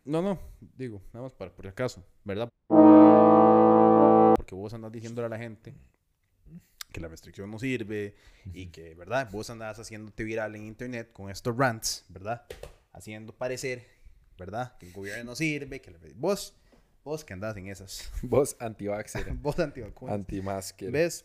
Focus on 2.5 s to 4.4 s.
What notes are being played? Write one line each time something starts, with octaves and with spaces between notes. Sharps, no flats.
A2 E3 D#4
D4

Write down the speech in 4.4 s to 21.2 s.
Porque vos andás diciéndole a la gente que la restricción no sirve y que, ¿verdad? Vos andás haciéndote viral en internet con estos rants, ¿verdad? Haciendo parecer, ¿verdad? Que el gobierno no sirve, que la- vos, vos que andás en esas, Vos anti-vaxxer, vos antivacunas. anti-masker, ¿Ves?